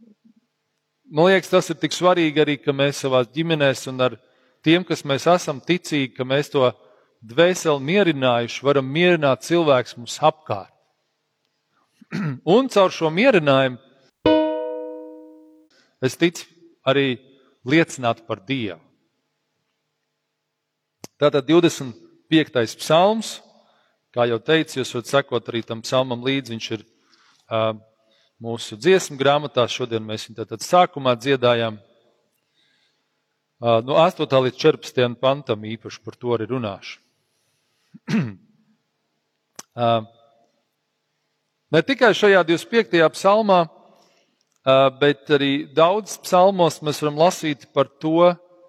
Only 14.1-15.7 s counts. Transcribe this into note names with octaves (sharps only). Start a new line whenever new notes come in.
D#4 B4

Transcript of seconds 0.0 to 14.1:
man liekas, tas ir tik svarīgi arī, ka mēs savā ģimenēs un ar tiem, kas mēs esam ticīgi, ka mēs to dvēseli mierinājuši, varam mierināt cilvēks mums apkārt. Un caur šo mierinājumu